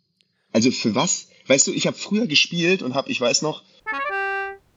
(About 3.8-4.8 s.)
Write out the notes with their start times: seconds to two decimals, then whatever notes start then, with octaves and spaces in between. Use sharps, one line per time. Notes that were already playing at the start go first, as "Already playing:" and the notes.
3.87 A4
3.93 C#4
3.99 C#5
4.05 D5
4.10 G4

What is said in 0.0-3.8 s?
Also für was? Weißt du, ich habe früher gespielt und habe, ich weiß noch,